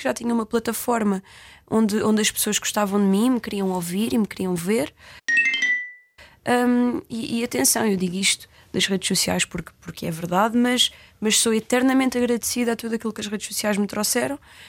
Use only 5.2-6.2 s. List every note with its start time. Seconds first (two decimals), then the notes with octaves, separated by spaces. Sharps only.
5.28 A#6
5.37 E7
5.45 C7
5.54 G7
5.62 B6